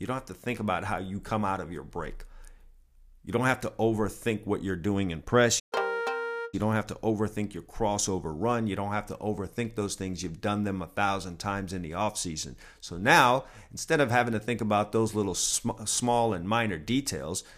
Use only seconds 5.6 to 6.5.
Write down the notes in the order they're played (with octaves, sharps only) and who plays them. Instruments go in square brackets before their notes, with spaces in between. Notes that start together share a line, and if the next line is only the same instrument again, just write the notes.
[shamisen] G3 C5 [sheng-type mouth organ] A#4
[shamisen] C4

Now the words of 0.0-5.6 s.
You don't have to think about how you come out of your break. You don't have to overthink what you're doing in press.